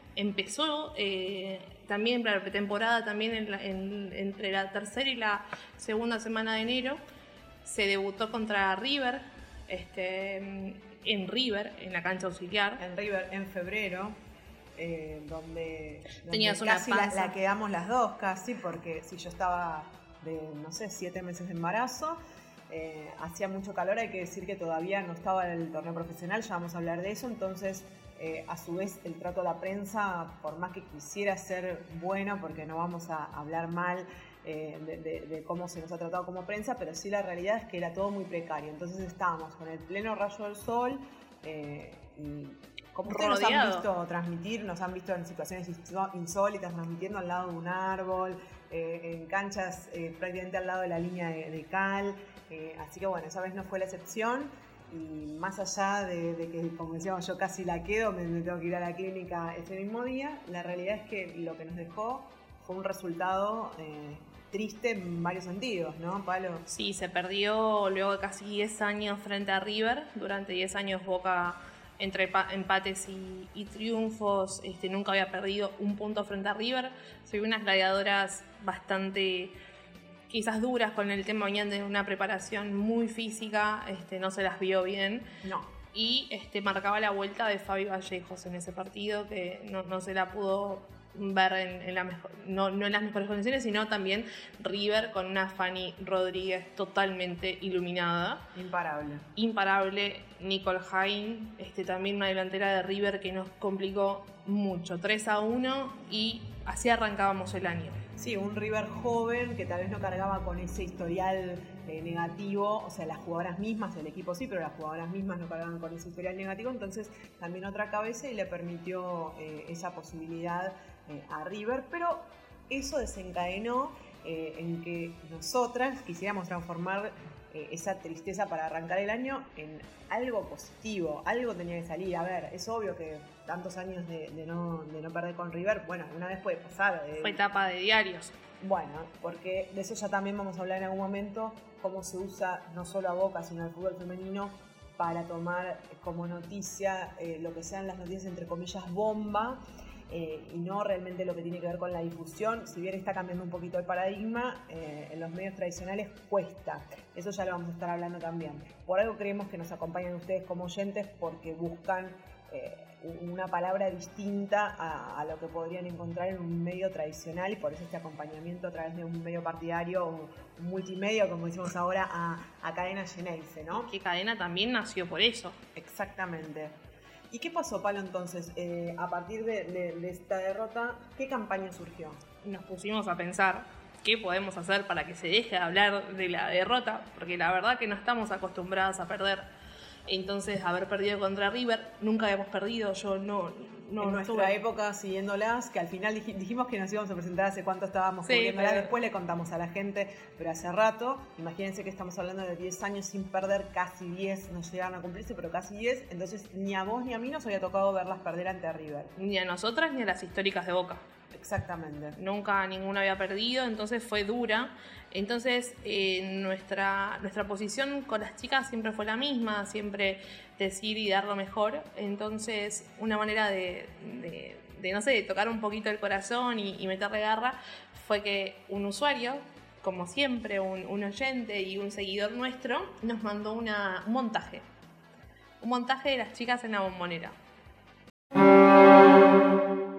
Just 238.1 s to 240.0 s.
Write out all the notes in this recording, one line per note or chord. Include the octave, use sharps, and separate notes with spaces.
G3 C#4